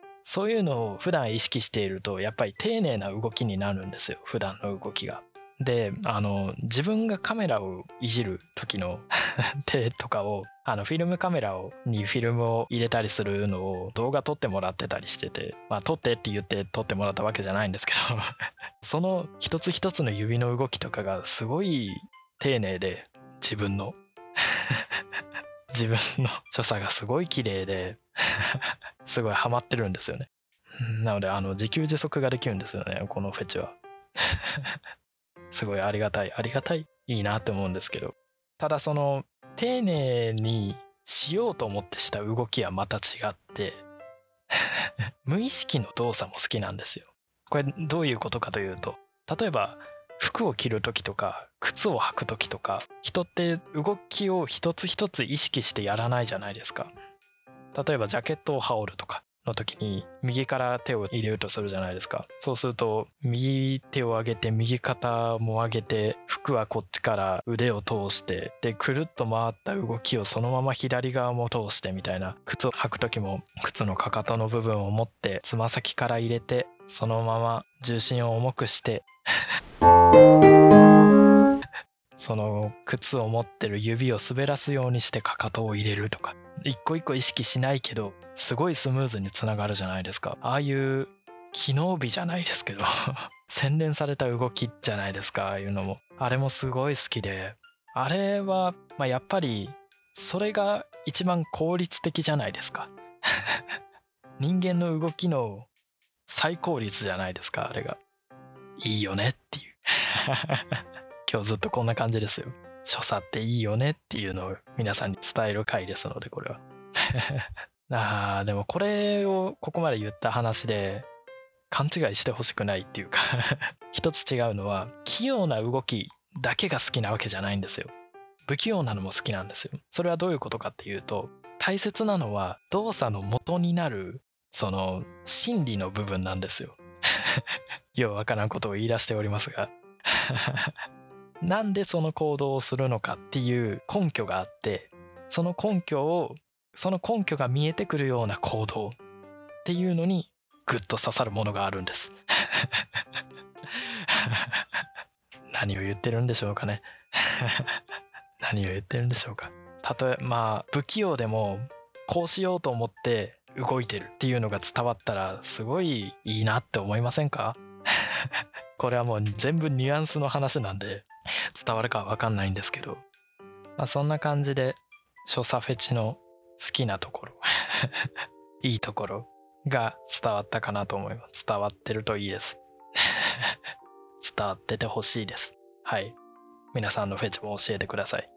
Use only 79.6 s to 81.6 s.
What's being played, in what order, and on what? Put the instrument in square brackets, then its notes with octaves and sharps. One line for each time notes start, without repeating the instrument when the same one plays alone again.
[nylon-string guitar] F2
[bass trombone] D#3 [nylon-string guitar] C5
[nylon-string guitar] G4
G#3
[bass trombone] C#4